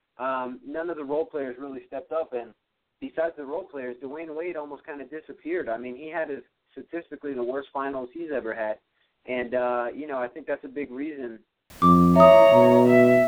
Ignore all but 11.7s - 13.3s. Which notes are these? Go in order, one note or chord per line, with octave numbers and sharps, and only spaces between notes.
F2 D6
C#5 E5 A#5 D#6
B2
E5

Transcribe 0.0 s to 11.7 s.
um, none of the role players really stepped up, and besides the role players, Dwyane Wade almost kind of disappeared. I mean, he had his statistically the worst finals he's ever had, and uh, you know, I think that's a big reason